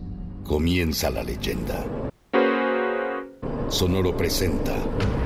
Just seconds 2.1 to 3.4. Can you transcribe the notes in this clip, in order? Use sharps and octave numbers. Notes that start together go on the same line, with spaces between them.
A#3 C#4 F#4 G#4 B4 C5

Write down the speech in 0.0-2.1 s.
Comienza la leyenda.